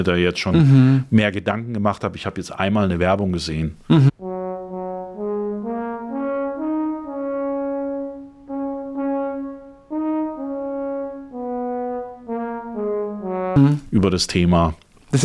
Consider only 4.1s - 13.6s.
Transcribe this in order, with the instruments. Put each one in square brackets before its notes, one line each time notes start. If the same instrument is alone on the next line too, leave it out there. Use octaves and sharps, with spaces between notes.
[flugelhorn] F#3
F#3
G#3
A#3
C#4
D#4
C#4
C#4
C#4
D#4
C#4
B3
A#3
G#3
F#3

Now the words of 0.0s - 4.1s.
da jetzt schon Mhm. mehr Gedanken gemacht habe. Ich habe jetzt einmal eine Werbung gesehen